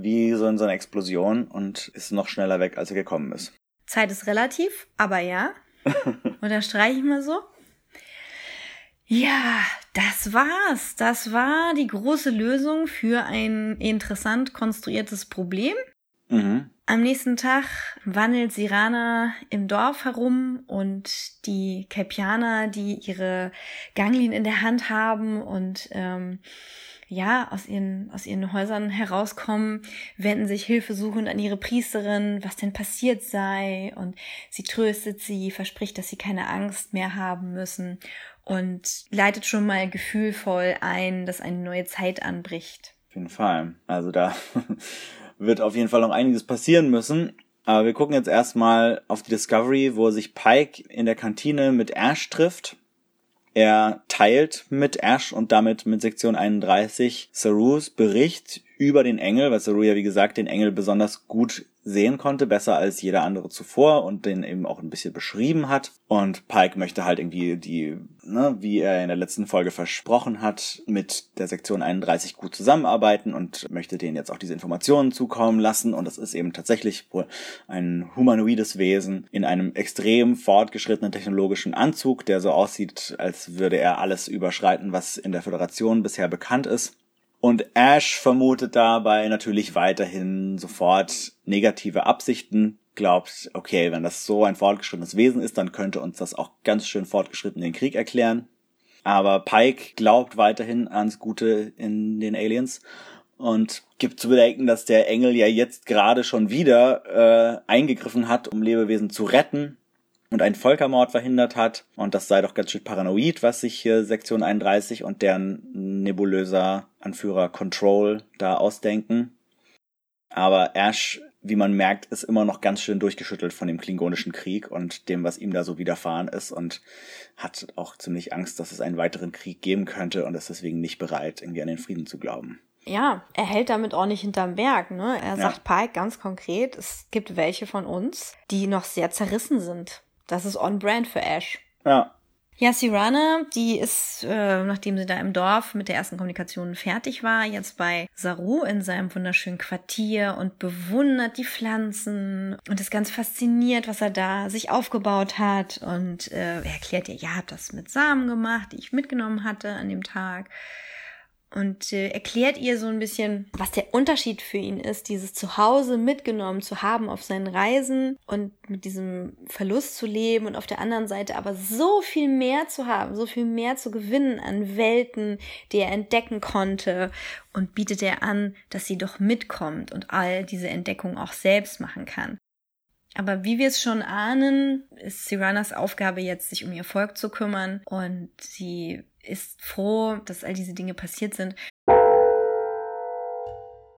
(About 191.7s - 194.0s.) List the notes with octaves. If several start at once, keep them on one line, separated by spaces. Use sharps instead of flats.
A4 B4 F5 G5 A#5